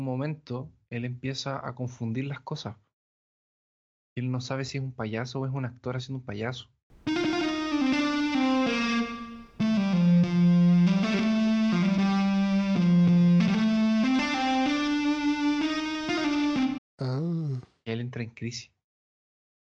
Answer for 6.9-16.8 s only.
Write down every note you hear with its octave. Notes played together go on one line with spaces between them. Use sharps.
D#4
F4
D#4
F4
D#4
D4
C4
D4
C4
A#3
A3
G3
F3
F3
G3
A3
G3
A3
F3
G3
G3
F3
F3
A3
G3
A3
C4
D4
C4
D4
D#4
F4
D#4
D4
C4